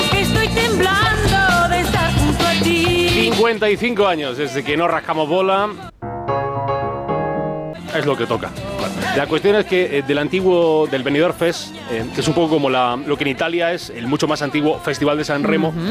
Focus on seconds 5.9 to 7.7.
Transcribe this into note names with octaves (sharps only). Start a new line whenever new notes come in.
C#2
C#3 G#4 C#5
C#3
G#4 C#5
C#2
D#3 G#4 C#5
D#3